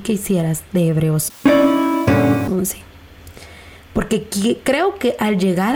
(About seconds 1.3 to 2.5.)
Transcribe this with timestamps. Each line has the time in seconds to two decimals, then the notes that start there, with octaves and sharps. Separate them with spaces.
1.45 C#4 D#4 E4 D5
2.07 G2 A#2 D3 C#4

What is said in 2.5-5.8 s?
11. Porque creo que al llegar